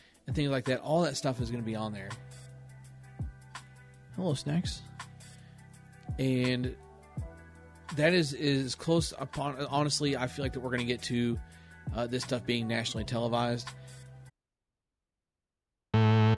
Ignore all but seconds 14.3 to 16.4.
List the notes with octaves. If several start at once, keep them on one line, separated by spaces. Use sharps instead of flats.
A2